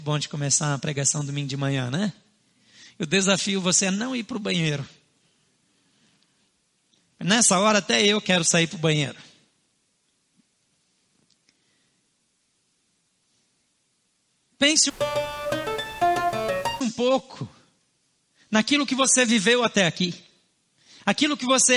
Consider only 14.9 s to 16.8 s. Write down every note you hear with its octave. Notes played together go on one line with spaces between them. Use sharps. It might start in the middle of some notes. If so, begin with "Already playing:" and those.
D4
D4
D#4
A4
A5
F4
F4
A3
F#3
A#5